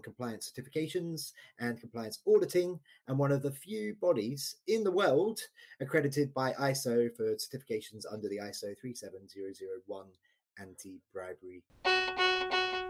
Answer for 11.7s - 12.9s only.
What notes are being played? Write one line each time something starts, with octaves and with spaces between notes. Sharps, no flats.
F#4
F#4
F#4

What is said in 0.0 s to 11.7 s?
compliance certifications and compliance auditing, and one of the few bodies in the world accredited by ISO for certifications under the ISO 37001 anti bribery